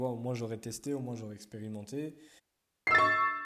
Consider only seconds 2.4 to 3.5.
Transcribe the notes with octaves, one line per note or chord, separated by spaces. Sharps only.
C#6 E6 A6 C7